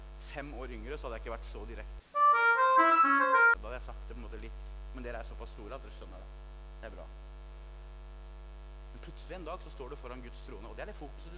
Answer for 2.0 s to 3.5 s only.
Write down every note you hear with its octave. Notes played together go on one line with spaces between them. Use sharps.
D5
A#4
C5
E4
E6
C#4
C5
A#4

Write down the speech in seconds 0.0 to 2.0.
fem år yngre, så hadde jeg ikke vært så direkte.